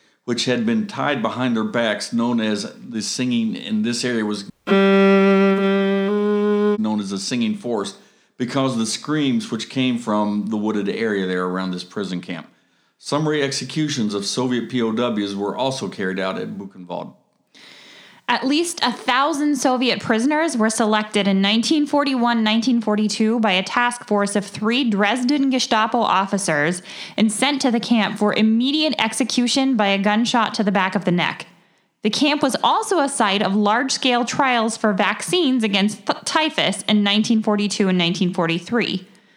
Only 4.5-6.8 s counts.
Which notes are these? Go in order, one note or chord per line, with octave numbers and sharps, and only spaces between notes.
G3
G3
G#3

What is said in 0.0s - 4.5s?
which had been tied behind their backs, known as the singing, in this area was